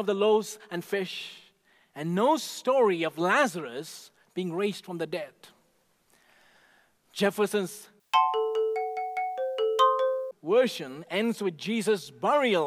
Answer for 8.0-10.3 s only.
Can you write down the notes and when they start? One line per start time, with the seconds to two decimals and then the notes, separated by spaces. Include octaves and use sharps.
8.14 F#5 A5 C6
8.34 A4
8.55 A4
8.76 F#5
8.97 F#5
9.17 F#5
9.38 C5
9.58 A4
9.79 C5 C6 D#6
9.99 C5